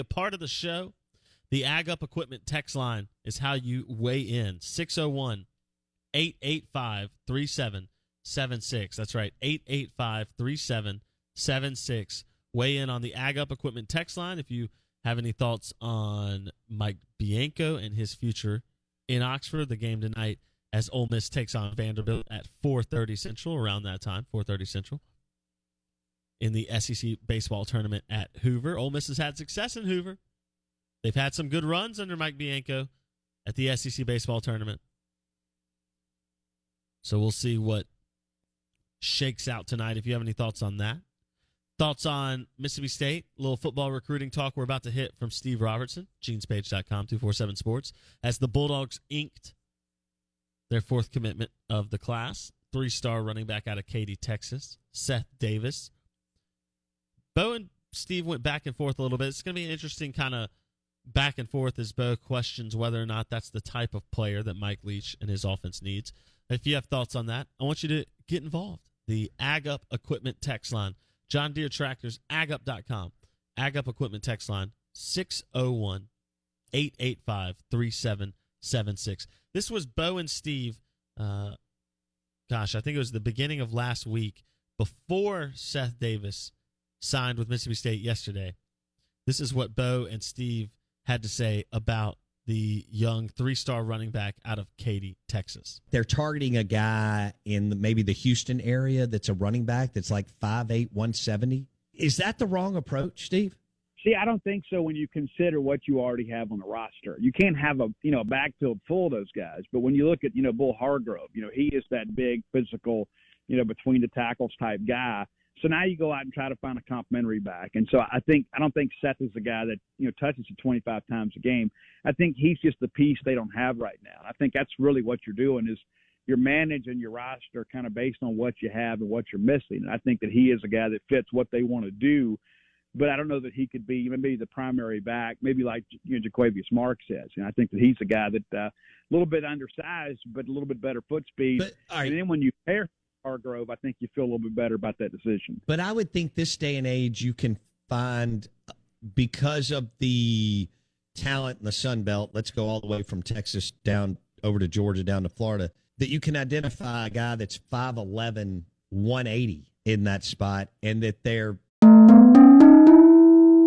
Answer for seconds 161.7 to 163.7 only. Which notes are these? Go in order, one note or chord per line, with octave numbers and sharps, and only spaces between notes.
A3
B3
C#4
D#4
E4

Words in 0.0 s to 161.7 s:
a part of the show, the Ag Up Equipment text line is how you weigh in. 601 885 3776. That's right, 885 3776. Weigh in on the Ag Up Equipment text line if you have any thoughts on Mike Bianco and his future in Oxford. The game tonight as Ole Miss takes on Vanderbilt at 4:30 Central around that time, 4:30 Central. In the SEC baseball tournament at Hoover, Ole Miss has had success in Hoover. They've had some good runs under Mike Bianco at the SEC baseball tournament. So we'll see what shakes out tonight. If you have any thoughts on that, thoughts on Mississippi State, little football recruiting talk we're about to hit from Steve Robertson, genespage.com, 247 Sports, as the Bulldogs inked their fourth commitment of the class. Three star running back out of Katy, Texas, Seth Davis. Bo and Steve went back and forth a little bit. It's going to be an interesting kind of back and forth as Bo questions whether or not that's the type of player that Mike Leach and his offense needs. If you have thoughts on that, I want you to get involved. The Ag Up Equipment text line, John Deere Tractors, agup.com. Ag Up Equipment text line, 601 885 3776. This was Bo and Steve, uh, gosh, I think it was the beginning of last week before Seth Davis signed with Mississippi State yesterday. This is what Bo and Steve had to say about the young three star running back out of Katy, Texas. They're targeting a guy in the, maybe the Houston area that's a running back that's like 5'8, 170. Is that the wrong approach, Steve? See, I don't think so when you consider what you already have on the roster. You can't have a you know a backfield full of those guys, but when you look at you know Bull Hargrove, you know he is that big physical, you know between the tackles type guy. So now you go out and try to find a complimentary back. And so I think I don't think Seth is the guy that you know touches it 25 times a game. I think he's just the piece they don't have right now. I think that's really what you're doing is you're managing your roster kind of based on what you have and what you're missing. And I think that he is a guy that fits what they want to do. But I don't know that he could be maybe the primary back, maybe like you know Jo'quavious Mark says. And I think that he's a guy that uh, a little bit undersized, but a little bit better foot speed. But, right. And then when you pair Hargrove, I think you feel a little bit better about that decision. But I would think this day and age, you can find because of the talent in the Sun Belt. Let's go all the way from Texas down over to Georgia, down to Florida. That you can identify a guy that's 5'11", 180 in that spot, and that they're